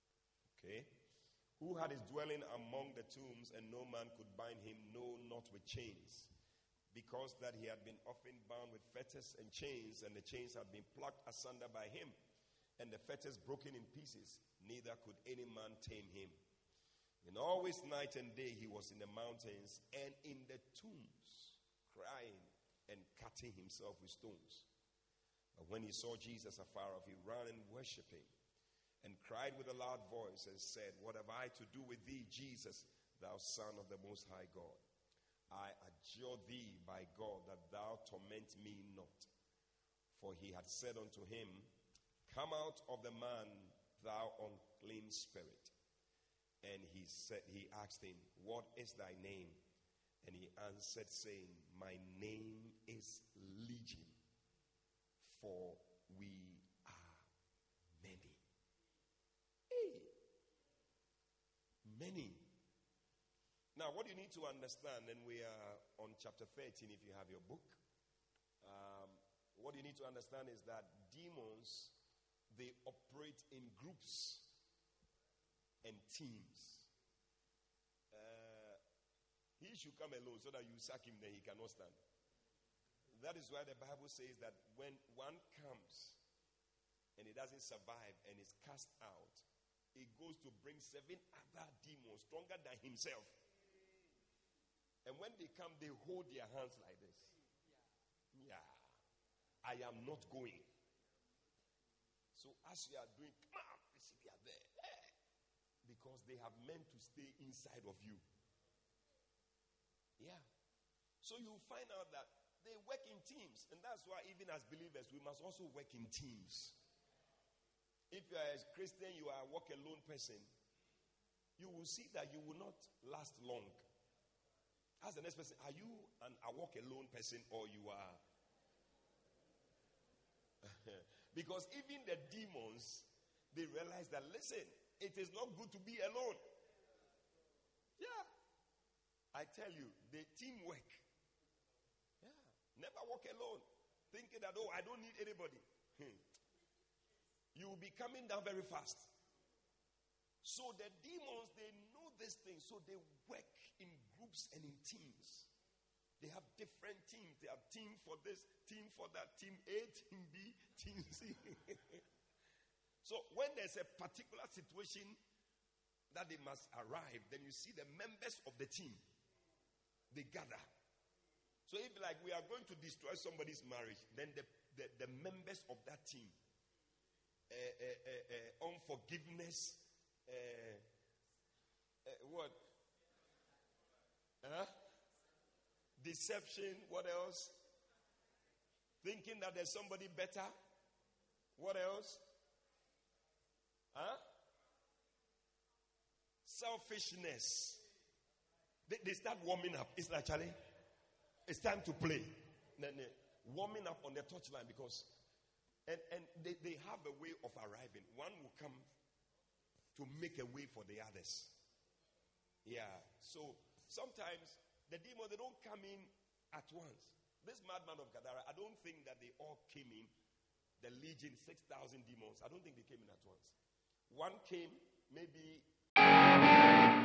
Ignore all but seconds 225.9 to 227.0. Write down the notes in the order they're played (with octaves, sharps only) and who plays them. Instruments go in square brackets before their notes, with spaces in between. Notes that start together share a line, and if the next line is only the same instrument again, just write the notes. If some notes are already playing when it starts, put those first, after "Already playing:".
[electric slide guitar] F#2 C#3 C#4 G#4 G5
A#2 D4 D5 G5 A5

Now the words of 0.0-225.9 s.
Okay? Who had his dwelling among the tombs, and no man could bind him, no, not with chains. Because that he had been often bound with fetters and chains, and the chains had been plucked asunder by him, and the fetters broken in pieces, neither could any man tame him. And always night and day he was in the mountains and in the tombs, crying and cutting himself with stones. But when he saw Jesus afar off, he ran and worshipped him and cried with a loud voice and said, What have I to do with thee, Jesus, thou Son of the Most High God? I adjure thee by God that thou torment me not. For he had said unto him, Come out of the man, thou unclean spirit. And he said, he asked him, What is thy name? And he answered, saying, My name is Legion, for we are many. Hey! Many. Now, what you need to understand, and we are on chapter 13 if you have your book. Um, what you need to understand is that demons, they operate in groups and teams. Uh, he should come alone so that you sack him, then he cannot stand. That is why the Bible says that when one comes and he doesn't survive and is cast out, he goes to bring seven other demons stronger than himself. And when they come, they hold their hands like this. Yeah. I am not going. So as you are doing, come on, you see, they are there. Hey because they have meant to stay inside of you. Yeah. So you find out that they work in teams. And that's why, even as believers, we must also work in teams. If you are a Christian, you are a walk alone person, you will see that you will not last long. Ask the next person, are you an a walk alone person or you are? because even the demons, they realize that, listen, it is not good to be alone. Yeah. I tell you, the teamwork. Yeah. Never walk alone. Thinking that, oh, I don't need anybody. Hmm. You will be coming down very fast. So the demons, they know this thing. So they work in groups and in teams. They have different teams. They have team for this, team for that, team A, team B, team C. So when there's a particular situation that they must arrive, then you see the members of the team. They gather. So if like we are going to destroy somebody's marriage, then the, the, the members of that team, uh, uh, uh, unforgiveness, Eh, eh, what? Huh? Deception, what else? Thinking that there's somebody better. What else? Huh? Selfishness. They, they start warming up. It's like, Charlie, it's time to play. Warming up on the touchline because, and, and they, they have a way of arriving. One will come to make a way for the others. Yeah. So sometimes the demons, they don't come in at once. This madman of Gadara, I don't think that they all came in, the legion, 6,000 demons. I don't think they came in at once. One came, maybe